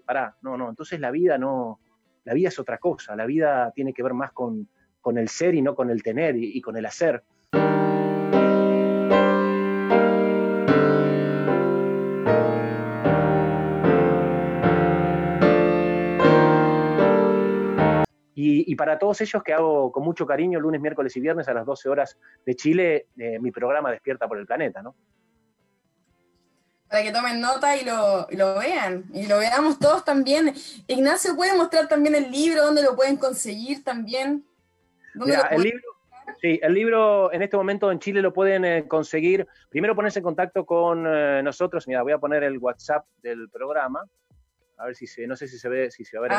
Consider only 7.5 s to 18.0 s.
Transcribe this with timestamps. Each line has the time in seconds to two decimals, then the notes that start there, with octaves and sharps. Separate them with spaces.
7.53 D#3 G3 D4
8.33 G3 C4 D#4
9.10 G3 D4 G4 C5
9.90 G3 A#3 D#4 A#4 F5
10.68 D3 G3 C4 D#4
11.47 G3 C4 F4
12.26 A#2 A3 D#4 A#4 D#5
13.05 D#2 D#3 G3 D4
13.84 D#2 D3 F3 A3 C4
14.62 D#2 D3 F3
15.41 F3 A3 D4
16.19 D#3 A#3 D4 F4 C5
16.98 G3 A#3 D4 A4
17.78 D#2 D#3 A3 D#4 A4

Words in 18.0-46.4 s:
Y, para todos ellos que hago con mucho cariño lunes, miércoles y viernes a las 12 horas de Chile, eh, mi programa Despierta por el Planeta, ¿no? Para que tomen nota y lo, vean, y lo veamos todos también. Ignacio, ¿puede mostrar también el libro? ¿Dónde lo pueden conseguir también? el libro, sí, el libro en este momento en Chile lo pueden eh, conseguir. Primero ponerse en contacto con eh, nosotros. Mira, voy a poner el WhatsApp del programa. A ver si se, no sé si se ve, si se va a ver en